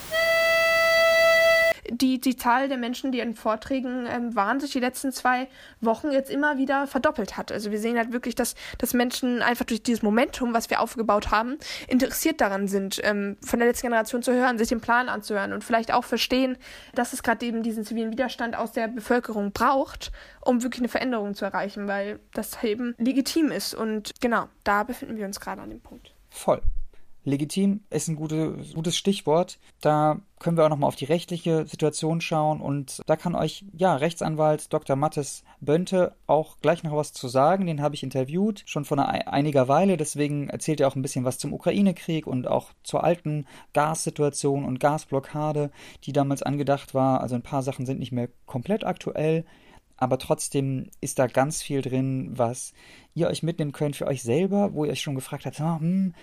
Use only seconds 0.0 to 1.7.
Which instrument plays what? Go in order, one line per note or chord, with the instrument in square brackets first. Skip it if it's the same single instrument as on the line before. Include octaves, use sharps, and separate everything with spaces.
[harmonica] E5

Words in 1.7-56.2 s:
die, die Zahl der Menschen, die in Vorträgen ähm, waren, sich die letzten zwei Wochen jetzt immer wieder verdoppelt hat. Also wir sehen halt wirklich, dass, dass Menschen einfach durch dieses Momentum, was wir aufgebaut haben, interessiert daran sind, ähm, von der letzten Generation zu hören, sich den Plan anzuhören zuhören und vielleicht auch verstehen, dass es gerade eben diesen zivilen Widerstand aus der Bevölkerung braucht, um wirklich eine Veränderung zu erreichen, weil das eben legitim ist. Und genau, da befinden wir uns gerade an dem Punkt. Voll. Legitim ist ein gute, gutes Stichwort. Da können wir auch nochmal auf die rechtliche Situation schauen und da kann euch, ja, Rechtsanwalt Dr. Mattes Bönte auch gleich noch was zu sagen. Den habe ich interviewt, schon vor einiger Weile. Deswegen erzählt er auch ein bisschen was zum Ukraine-Krieg und auch zur alten Gassituation und Gasblockade, die damals angedacht war. Also ein paar Sachen sind nicht mehr komplett aktuell aber trotzdem ist da ganz viel drin, was ihr euch mitnehmen könnt für euch selber, wo ihr euch schon gefragt habt, ah, hm,